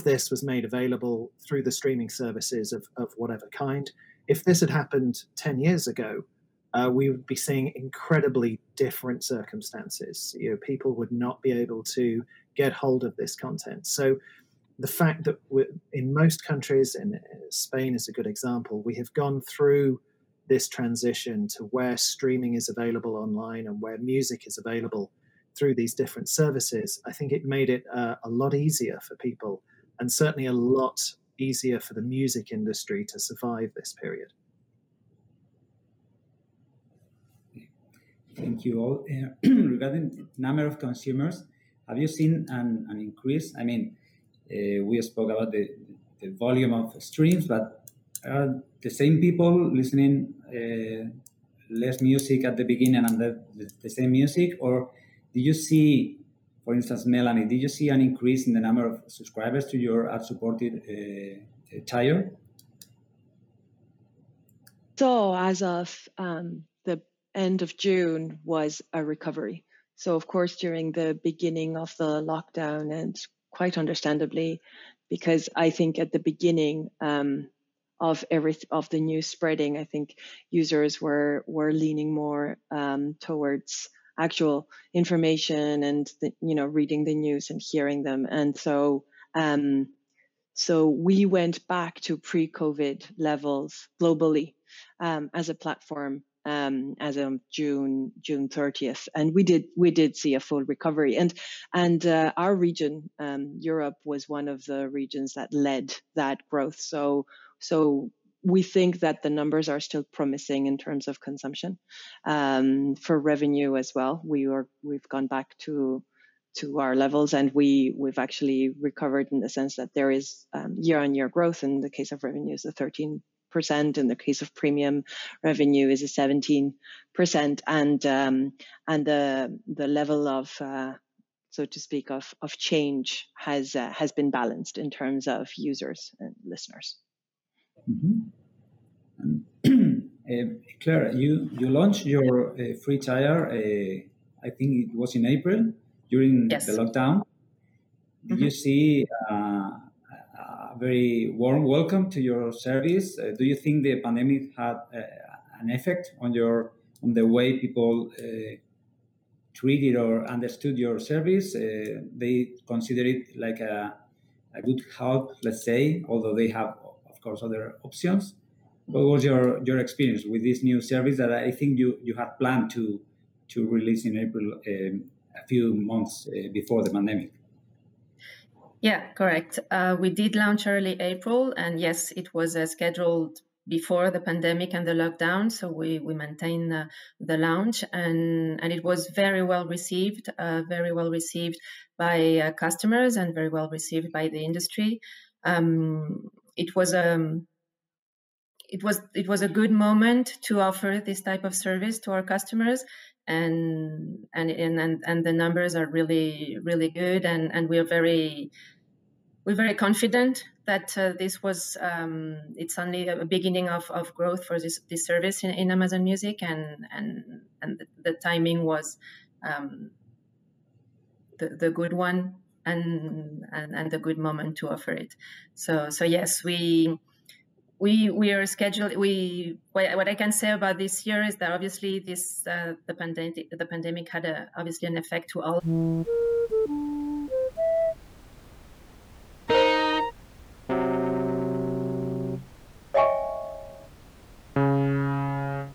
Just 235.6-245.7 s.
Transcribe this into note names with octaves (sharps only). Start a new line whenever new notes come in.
E3
A#4
A4
D4
C5
E5
D#4 A#4 C5 A#5
C3 F#3
C#5 D#5 E5 G5 G#5 C#6
C#3